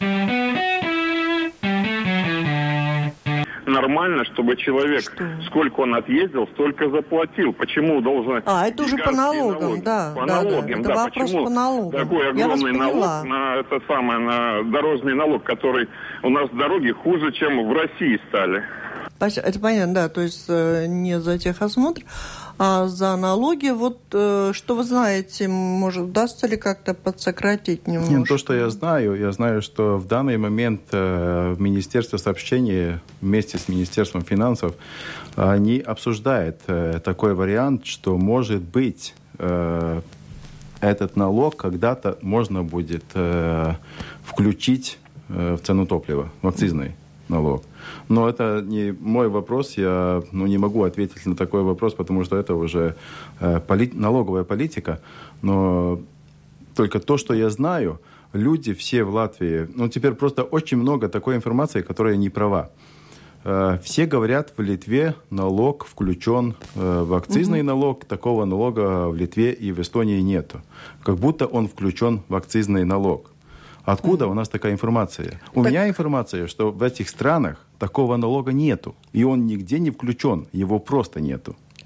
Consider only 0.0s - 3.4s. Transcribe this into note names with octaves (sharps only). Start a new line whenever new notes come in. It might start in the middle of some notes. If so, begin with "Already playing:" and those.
G3
B3
F#4
E4
G3
A3
F#3
E3
D3
D3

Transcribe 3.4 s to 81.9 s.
нормально, чтобы человек, Что? сколько он отъездил, столько заплатил? Почему должен... А, это уже по налогам, налоги? да, По да, да. налогам, Это да. вопрос Почему по налогам. такой огромный налог на это самое, на дорожный налог, который у нас дороги хуже, чем в России стали? Это понятно, да, то есть э, не за техосмотр, а за налоги. Вот э, что вы знаете, может, удастся ли как-то подсократить немножко? Нет, то, что я знаю, я знаю, что в данный момент э, в Министерство сообщения вместе с Министерством финансов они обсуждают такой вариант, что может быть этот налог когда-то можно будет включить в цену топлива, в акцизный налог. Но это не мой вопрос, я ну, не могу ответить на такой вопрос, потому что это уже э, поли- налоговая политика. Но только то, что я знаю, люди все в Латвии, ну теперь просто очень много такой информации, которая не права. Э, Все говорят, в Литве налог включен э, в акцизный налог. Такого налога в Литве и в Эстонии нету. Как будто он включен в акцизный налог. Откуда у нас такая информация? У меня информация, что в этих странах такого налога нету. И он нигде не включен. Его просто нету.